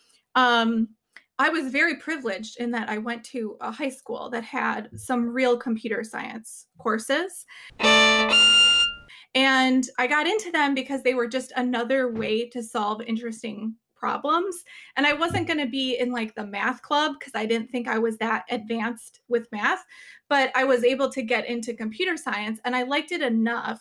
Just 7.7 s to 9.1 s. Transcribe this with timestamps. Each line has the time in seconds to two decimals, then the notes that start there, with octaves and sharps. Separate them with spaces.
7.80 A3 D5
8.30 F6